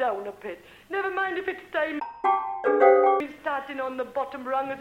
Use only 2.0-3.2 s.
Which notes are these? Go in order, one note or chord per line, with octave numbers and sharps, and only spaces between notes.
A#5
F#4 G5 A5 D6
D4 G#4 A4 B4 D5
G4 C5 C#5 F5 G5 D#6
G5 D6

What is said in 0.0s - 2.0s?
down a pit. Never mind if it's time